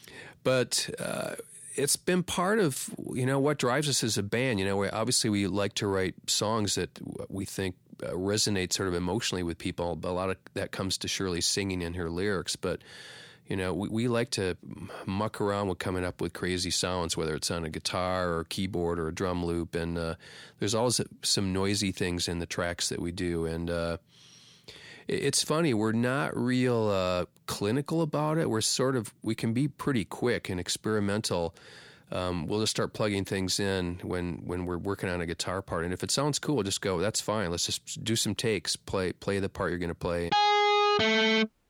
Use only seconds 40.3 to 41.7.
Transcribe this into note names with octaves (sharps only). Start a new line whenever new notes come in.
G#4
A3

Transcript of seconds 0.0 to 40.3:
but uh, it's been part of you know what drives us as a band. You know, we, obviously we like to write songs that we think uh, resonate sort of emotionally with people. But A lot of that comes to Shirley singing in her lyrics, but you know, we, we like to muck around with coming up with crazy sounds, whether it's on a guitar or a keyboard or a drum loop. And uh, there's always some noisy things in the tracks that we do. And uh, it's funny, we're not real uh, clinical about it. We're sort of, we can be pretty quick and experimental. Um, we'll just start plugging things in when, when we're working on a guitar part. And if it sounds cool, just go, that's fine. Let's just do some takes, play, play the part you're going to play.